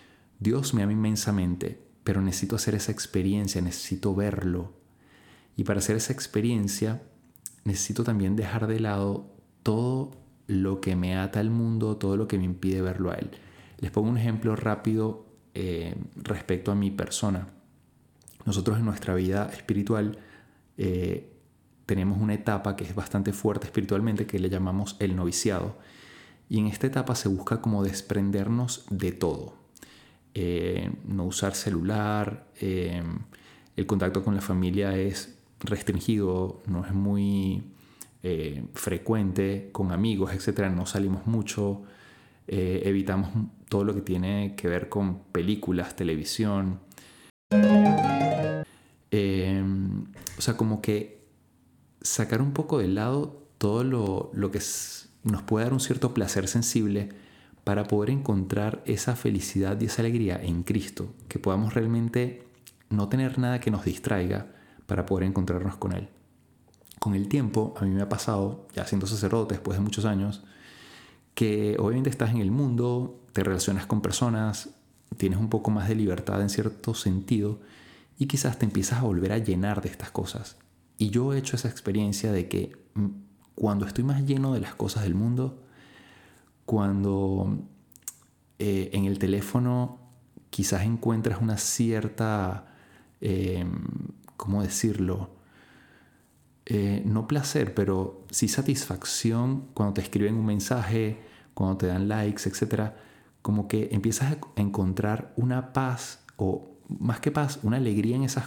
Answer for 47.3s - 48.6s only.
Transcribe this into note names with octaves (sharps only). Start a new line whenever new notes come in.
G#3 C5
C#5
G#3
D#5
D#3 G5
G5
C#4
F5
D#3 F5
D#5
D#3
C#5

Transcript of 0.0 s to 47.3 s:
Dios me ama inmensamente, pero necesito hacer esa experiencia, necesito verlo. Y para hacer esa experiencia, necesito también dejar de lado todo lo que me ata al mundo, todo lo que me impide verlo a Él. Les pongo un ejemplo rápido eh, respecto a mi persona. Nosotros en nuestra vida espiritual eh, tenemos una etapa que es bastante fuerte espiritualmente que le llamamos el noviciado. Y en esta etapa se busca como desprendernos de todo. Eh, no usar celular, eh, el contacto con la familia es restringido, no es muy eh, frecuente, con amigos, etc. No salimos mucho, evitamos todo lo que tiene que ver con películas, televisión.